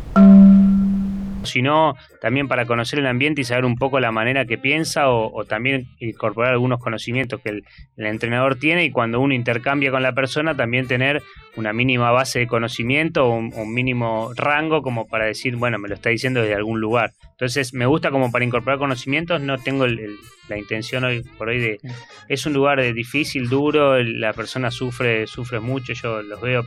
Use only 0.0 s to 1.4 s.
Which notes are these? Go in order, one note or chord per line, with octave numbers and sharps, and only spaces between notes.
G3